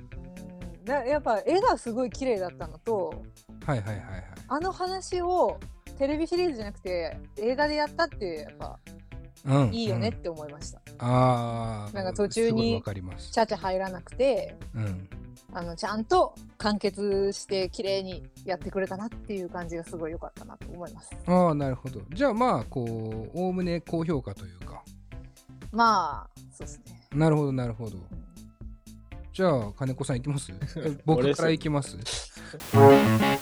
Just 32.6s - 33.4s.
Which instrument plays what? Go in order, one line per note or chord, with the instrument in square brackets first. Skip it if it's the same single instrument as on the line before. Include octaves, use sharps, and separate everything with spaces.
[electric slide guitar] A2 [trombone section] C#3
[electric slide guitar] G#3 C#4 G#4
A2
G#3 C#4 G#4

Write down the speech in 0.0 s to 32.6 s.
やっぱ絵がすごい綺麗だったのと、はいはいはいはいあの話をテレビシリーズじゃなくて映画でやったってやっぱうんいいよねっうんて思いました。ああなんか途中にちゃちゃ入らなくて、うんあのちゃんと完結して綺麗にやってくれたなっていう感じがすごい良かったなと思います。ああ、なるほど。じゃあまあ、こう、おおむね高評価というか。まあそうですね。なるほど、なるほど。うんじゃあ、金子さんいきます？え 僕からいきます？